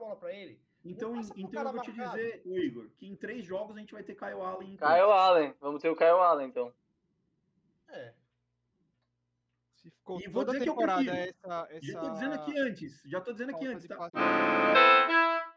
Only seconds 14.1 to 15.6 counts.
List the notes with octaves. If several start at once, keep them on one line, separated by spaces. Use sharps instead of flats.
A2 D3 F3 G#3 C4 D#4
B3 C4 E4 A4 B4 C5
E4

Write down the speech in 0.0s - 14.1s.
bola para ele. Então, então eu vou te marcado. dizer, Igor, que em três jogos a gente vai ter Kyle Allen. campo. Kyle Allen. Vamos ter o Kyle Allen, então. É. Se ficou E vou dizer que eu prefiro. essa, essa Já tô dizendo aqui antes, já tô dizendo aqui falta antes, tá?